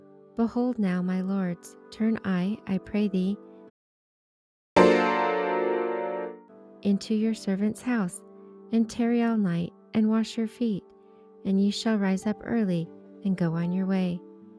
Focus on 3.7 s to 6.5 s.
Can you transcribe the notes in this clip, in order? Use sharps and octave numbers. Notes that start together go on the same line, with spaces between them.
F#3 A#3 D4 F4 A4 C5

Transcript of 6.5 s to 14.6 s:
into your servant's house, and tarry all night, and wash your feet, and ye shall rise up early, and go on your way.